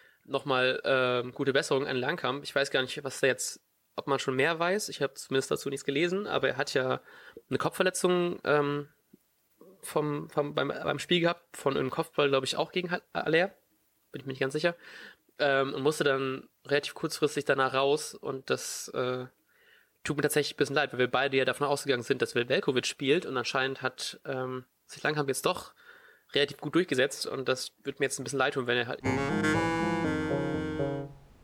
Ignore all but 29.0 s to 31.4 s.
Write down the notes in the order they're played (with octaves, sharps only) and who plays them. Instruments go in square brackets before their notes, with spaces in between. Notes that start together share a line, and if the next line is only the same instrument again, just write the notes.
[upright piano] A#1 [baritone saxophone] C3
[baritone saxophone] C#3
[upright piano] G#2 F3 [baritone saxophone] D#3
[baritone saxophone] D#3
[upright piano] A#1 [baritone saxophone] E3
[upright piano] G#2 F3
[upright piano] F2 [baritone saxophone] D#3
[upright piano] C#3 F3
F2
C#3